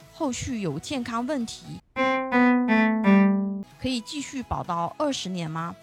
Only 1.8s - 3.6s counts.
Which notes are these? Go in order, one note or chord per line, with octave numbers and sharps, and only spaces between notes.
C4
B3
A3
G3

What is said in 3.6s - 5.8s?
可以继续保到二十年吗？